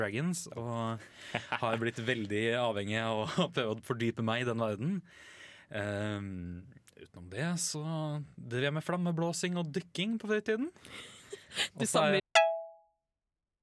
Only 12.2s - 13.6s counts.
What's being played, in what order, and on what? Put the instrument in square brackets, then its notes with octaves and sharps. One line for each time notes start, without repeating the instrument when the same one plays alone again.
[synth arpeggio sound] E5 G#5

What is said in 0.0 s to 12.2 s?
Dragons og har blitt veldig avhengig av å prøve å fordype meg i den verden. Um, utenom det så driver jeg med flammeblåsing og dykking på fritiden. Du samler